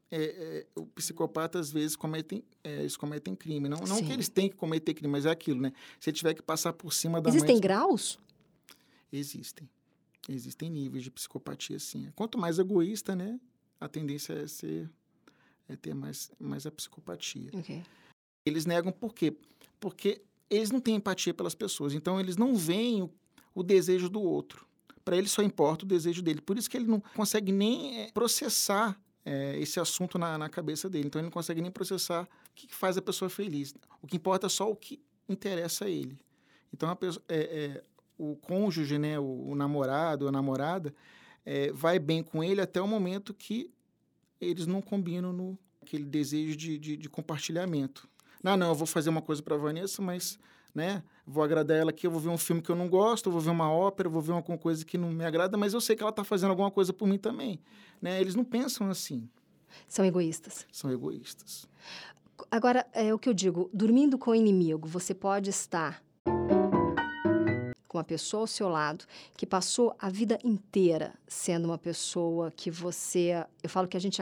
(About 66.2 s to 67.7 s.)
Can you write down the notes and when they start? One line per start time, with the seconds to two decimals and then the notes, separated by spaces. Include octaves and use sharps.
66.26 F1 F4 A5
66.49 G3 D#4 F#4
66.72 G1 E2 F4 B5
66.97 A#5 F#6 A#6
67.24 A2 F3 E4 D#5
67.47 B2 B6